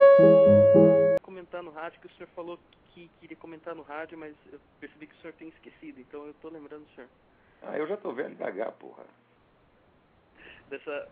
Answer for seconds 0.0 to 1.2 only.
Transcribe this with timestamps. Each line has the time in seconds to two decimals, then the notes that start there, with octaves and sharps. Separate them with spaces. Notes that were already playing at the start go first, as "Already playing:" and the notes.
Already playing: C#5
0.18 E3 G#3
0.46 G#2
0.74 E3 G#3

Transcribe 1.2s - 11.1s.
comentar no rádio, que o senhor falou que queria comentar no rádio, mas eu percebi que o senhor tem esquecido, então eu estou lembrando o senhor Ah, eu já tô velho gaga, porra. dessa,